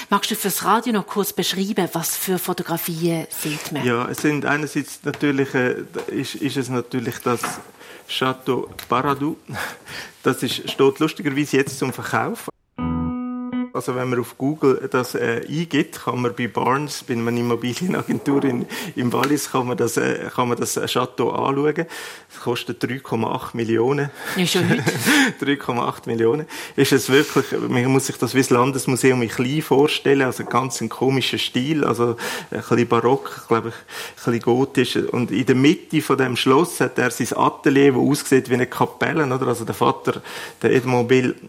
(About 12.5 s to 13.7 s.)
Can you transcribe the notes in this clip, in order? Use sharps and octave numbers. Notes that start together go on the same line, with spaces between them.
E2 D3 B3
B3